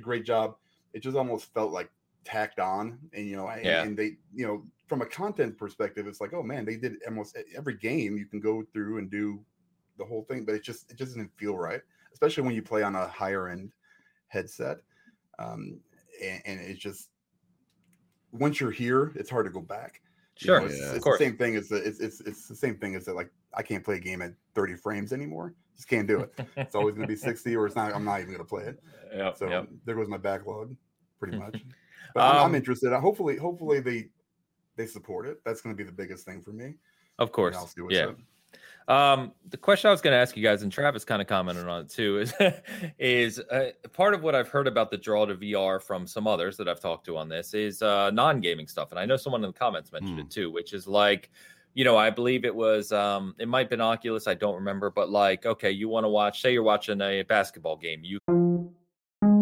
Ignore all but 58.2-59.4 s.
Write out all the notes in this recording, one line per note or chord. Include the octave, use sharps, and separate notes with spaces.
F3
G#3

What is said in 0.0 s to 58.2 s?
great job. It just almost felt like tacked on, and you know, and, Yeah. and they, you know, from a content perspective, it's like, oh man, they did almost every game you can go through and do the whole thing, but it just it just doesn't feel right, especially when you play on a higher end headset. Um, and, and it's just once you're here, it's hard to go back. You Sure. know, it's, Yeah. it's Of the same thing as the, it's, it's it's the same thing as that like I can't play a game at 30 frames anymore. Just can't do it. It's always going to be 60 or it's not. I'm not even going to play it. Yep, So yep. there goes my backlog, pretty much. But I'm, I'm Um, interested. Hopefully, hopefully they they support it. That's going to be the biggest thing for me. Of course. I'll see what's Yeah. up. Um, the question I was going to ask you guys, and Travis kind of commented on it too, is is uh, part of what I've heard about the draw to VR from some others that I've talked to on this is uh, non-gaming stuff, and I know someone in the comments mentioned Hmm. it too, which is like, you know, I believe it was, um, it might have been Oculus, I don't remember, but like, okay, you want to watch, say you're watching a basketball game, you